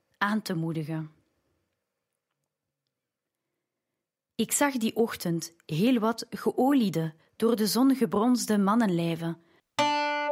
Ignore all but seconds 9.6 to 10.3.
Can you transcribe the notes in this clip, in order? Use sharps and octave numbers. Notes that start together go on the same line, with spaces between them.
D4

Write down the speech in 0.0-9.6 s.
aan te moedigen. Ik zag die ochtend heel wat geoliede, door de zon gebronsde mannenlijven,